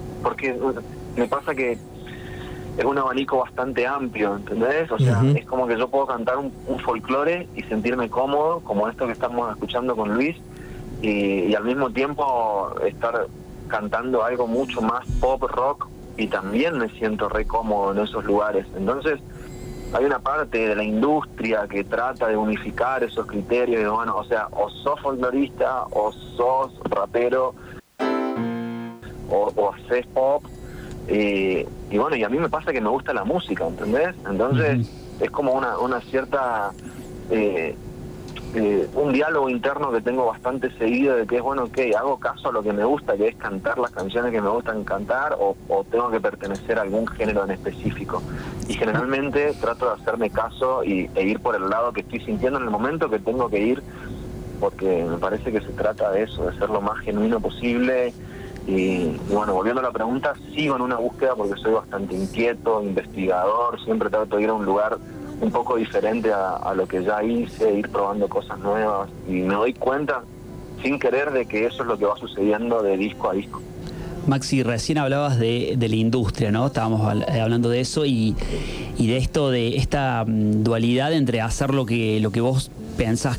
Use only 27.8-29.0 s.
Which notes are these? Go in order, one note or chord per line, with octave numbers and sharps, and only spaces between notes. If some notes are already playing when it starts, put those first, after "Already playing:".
C4 D4 E4 G4 A4
A#2 F3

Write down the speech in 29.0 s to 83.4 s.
o, o haces pop, y, y bueno, y a mí me pasa que me gusta la música, ¿entendés? Entonces, es como una, una cierta... eh, eh, un diálogo interno que tengo bastante seguido de que es bueno, ok, hago caso a lo que me gusta, que es cantar las canciones que me gustan cantar, o, tengo que pertenecer a algún género en específico. Y generalmente trato de hacerme caso y, e ir por el lado que estoy sintiendo en el momento que tengo que ir, porque me parece que se trata de eso, de ser lo más genuino posible. Y bueno, volviendo a la pregunta, sigo en una búsqueda porque soy bastante inquieto, investigador, siempre trato de ir a un lugar un poco diferente a, a lo que ya hice, ir probando cosas nuevas y me doy cuenta sin querer de que eso es lo que va sucediendo de disco a disco. Maxi, recién hablabas de, la industria, ¿no? Estábamos eh, hablando de eso y, y de esto, de esta mm, dualidad entre hacer lo que, lo que vos pensás